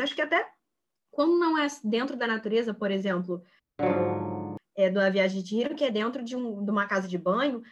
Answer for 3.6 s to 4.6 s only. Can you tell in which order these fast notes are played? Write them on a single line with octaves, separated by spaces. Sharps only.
D3 F#3 F3 G#2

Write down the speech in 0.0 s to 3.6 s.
Acho que até quando não é dentro da natureza, por exemplo,